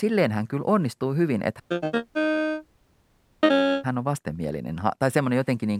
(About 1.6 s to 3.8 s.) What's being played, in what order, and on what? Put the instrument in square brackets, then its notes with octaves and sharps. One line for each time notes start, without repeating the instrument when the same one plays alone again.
[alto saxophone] F3
D#3
A#3
D#4
D#4
C#4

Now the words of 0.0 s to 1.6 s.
silleen hän kyllä onnistuu hyvin, että